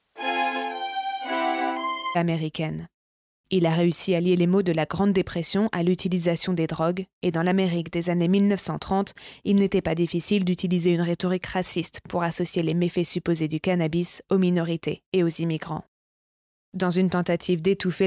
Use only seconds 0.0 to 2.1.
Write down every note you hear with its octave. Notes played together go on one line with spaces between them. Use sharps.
C4 F4 A4 G#5
G5
C4 E4 G4 F#5
C6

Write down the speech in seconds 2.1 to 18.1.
américaine. Il a réussi à lier les mots de la Grande Dépression à l'utilisation des drogues, et dans l'Amérique des années 1930, il n'était pas difficile d'utiliser une rhétorique raciste pour associer les méfaits supposés du cannabis aux minorités et aux immigrants. Dans une tentative d'étouffer